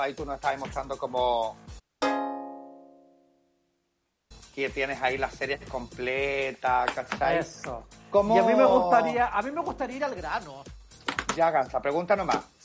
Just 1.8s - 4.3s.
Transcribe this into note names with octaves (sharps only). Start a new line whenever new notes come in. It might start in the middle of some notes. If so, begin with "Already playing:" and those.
F3 C#4 G#4 D#5